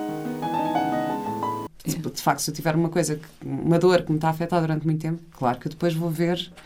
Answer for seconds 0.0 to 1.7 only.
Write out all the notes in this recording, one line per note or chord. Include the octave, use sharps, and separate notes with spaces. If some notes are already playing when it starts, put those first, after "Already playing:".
Already playing: G#3 D#4 F#5
D#3
B3
E3 G#5
A5
D#4
G#5
C#3 F#5
B3 D#5
G#3 A5
A2 A5
A2 B5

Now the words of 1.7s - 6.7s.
É. De facto, se eu tiver uma coisa, uma dor que me está a afetar durante muito tempo, claro que eu depois vou ver.